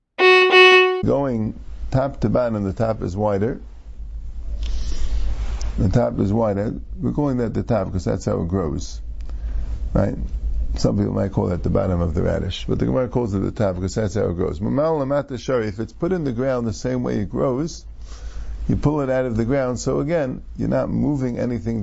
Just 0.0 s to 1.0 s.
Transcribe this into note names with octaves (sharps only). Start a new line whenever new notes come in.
F#4
F#4